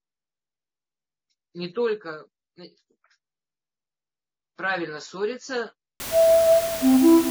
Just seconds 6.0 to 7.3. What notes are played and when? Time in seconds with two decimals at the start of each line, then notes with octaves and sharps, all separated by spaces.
6.12 E5
6.82 C4
7.02 E4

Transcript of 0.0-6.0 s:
не только правильно ссориться,